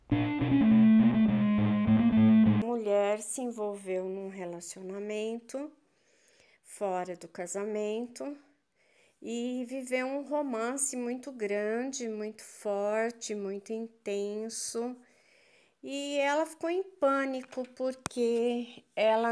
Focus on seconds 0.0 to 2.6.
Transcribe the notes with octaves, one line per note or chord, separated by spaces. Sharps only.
A#2 D4
B2 D4
C#4
A3
B2
B2 A#3
A3
B2 G#3
A2
A2 A3
A#3
A2 A3
A2 G#3